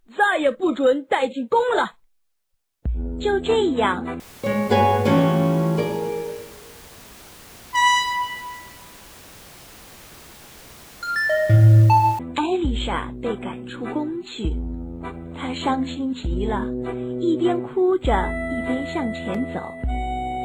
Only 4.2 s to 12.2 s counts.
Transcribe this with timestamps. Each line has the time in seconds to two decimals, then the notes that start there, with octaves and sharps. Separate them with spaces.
4.43 G#3 C#5
4.70 G2 F#4 G#4 B4 C#5 G#5
5.05 E3 F3 G3 A3 C#4
5.77 G#4 A#4 D5
7.73 B5
11.03 F6
11.16 A6
11.29 D#5
11.49 A2
11.90 A5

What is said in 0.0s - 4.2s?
再也不准带进宫了。就这样，